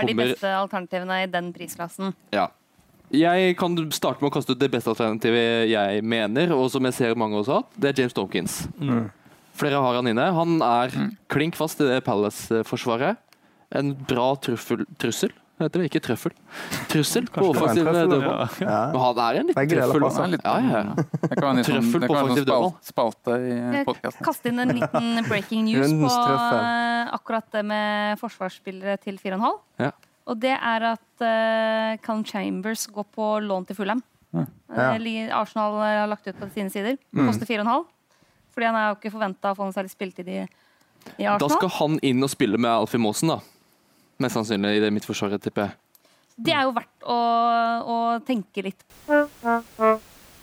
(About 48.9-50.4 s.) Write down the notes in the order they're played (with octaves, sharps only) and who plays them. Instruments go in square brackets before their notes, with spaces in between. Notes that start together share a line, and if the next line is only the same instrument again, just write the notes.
[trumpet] D4
A#3
A3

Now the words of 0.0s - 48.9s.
er de beste alternativene i den prisklassen? Ja. Jeg kan starte med å kaste ut det beste alternativet jeg mener, og som jeg ser mange også har hatt. Det er James Dawkins. Flere har han inne. Han er klink fast i det Palace-forsvaret. En bra truffel, trussel, heter det. Ikke trøffel. Trussel på offensiv dødball. ja. Men han er en litt trøffel. også. Litt- Ja, ja, ja. Det kan være sånn, Trøffel på offensiv sånn dødball. spal, spalte i Jeg podkasten. kaste inn en liten breaking news på eh, akkurat det med forsvarsspillere til 4,5. Ja. Og det er at uh, Callum Chambers går på lån til Fulham. Ja. Eh, Arsenal har lagt ut på sine sider. Koster 4,5. Fordi han er jo ikke forventa å få noe særlig spilletid i, i Da skal han inn og spille med Alfie Maasen, da. Mest sannsynlig i det midtforsvaret, tipper jeg. Det er jo verdt å, å tenke litt